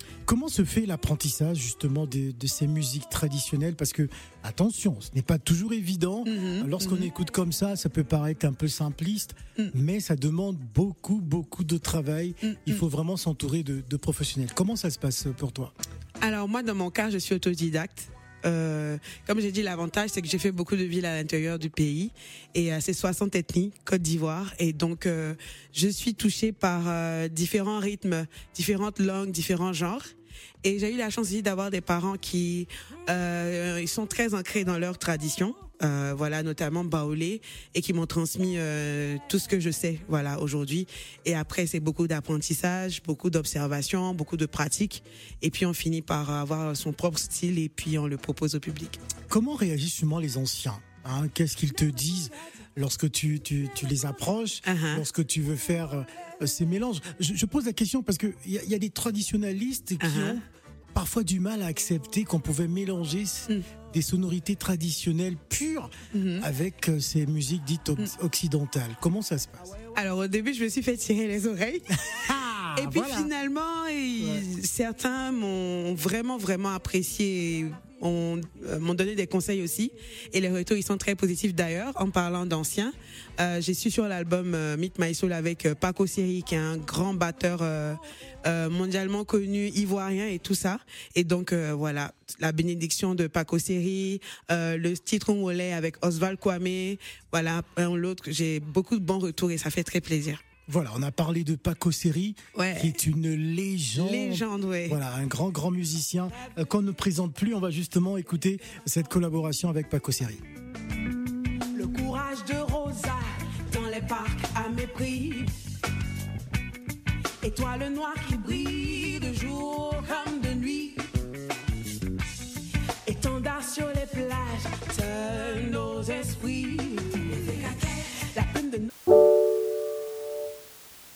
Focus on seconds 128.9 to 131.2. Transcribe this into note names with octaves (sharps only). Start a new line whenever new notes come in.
F#4 A4 D5